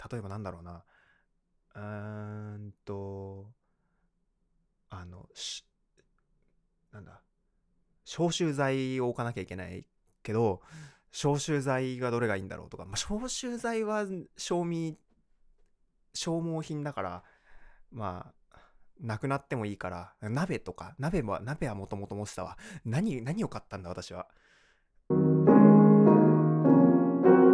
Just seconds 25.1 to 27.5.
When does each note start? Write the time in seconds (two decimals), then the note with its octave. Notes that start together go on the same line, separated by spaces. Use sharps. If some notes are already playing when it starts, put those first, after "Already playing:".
Already playing: F2 D#3 F#3
25.47 D#3 G#3 C#4 G#4
26.06 D#3 A#3 D#4 F#4
26.65 C3 F3 A#3 C#4
27.23 F#3 C4 F#4 A#4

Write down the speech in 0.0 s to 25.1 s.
例えばなんだろうな。うーんとあのしなんだ。消臭剤を置かなきゃいけないけど消臭剤がどれがいいんだろうとか、まあ、消臭剤は賞味、消耗品だから、まあ、なくなってもいいから、鍋とか、鍋は、鍋はもともと持ってたわ。何、何を買ったんだ、私は。